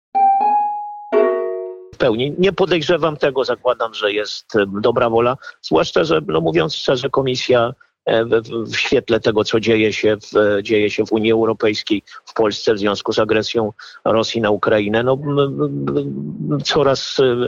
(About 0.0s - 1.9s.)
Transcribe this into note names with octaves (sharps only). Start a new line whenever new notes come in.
G5
G#5
F#4 G#4 A#4 E5